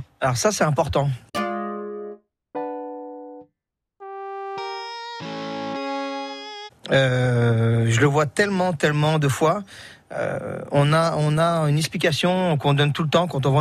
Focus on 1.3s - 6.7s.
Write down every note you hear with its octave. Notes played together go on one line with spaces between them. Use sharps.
G#3 F4 D5
D4 B4 F#5 A5
G4
A#4
E3 A3 C#4
G#4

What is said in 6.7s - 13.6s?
Euh, je le vois tellement, tellement de fois. Euh, on a, on a une explication qu'on donne tout le temps quand on vend